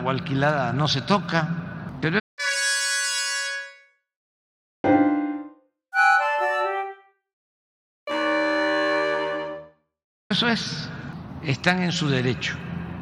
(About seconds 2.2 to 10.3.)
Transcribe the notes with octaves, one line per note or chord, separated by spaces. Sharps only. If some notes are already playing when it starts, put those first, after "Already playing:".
B4 C#5
D4 D#4 F4 B4 C5 G5
G5 G#5 E6 F#6
D5 A5 C6
F#4 D5 A5 E6
G4
D#2 D5